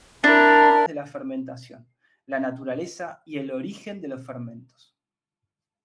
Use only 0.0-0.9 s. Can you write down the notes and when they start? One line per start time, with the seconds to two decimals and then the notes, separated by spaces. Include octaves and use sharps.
0.24 D4 E4 A#4